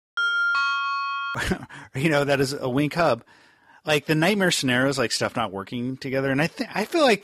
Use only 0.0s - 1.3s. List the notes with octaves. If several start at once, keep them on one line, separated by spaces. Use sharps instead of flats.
F6
C#6